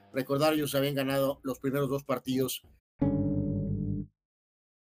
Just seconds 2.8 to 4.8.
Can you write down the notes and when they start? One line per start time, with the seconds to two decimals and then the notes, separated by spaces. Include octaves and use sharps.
3.02 G#1 G2 D3 C#4